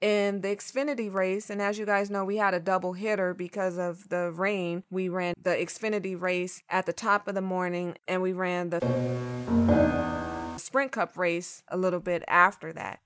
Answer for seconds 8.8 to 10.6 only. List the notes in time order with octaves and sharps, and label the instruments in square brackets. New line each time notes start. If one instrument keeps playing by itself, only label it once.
[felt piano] B2 [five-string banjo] C5
[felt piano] F#1
[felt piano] E2 [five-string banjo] D4 D#4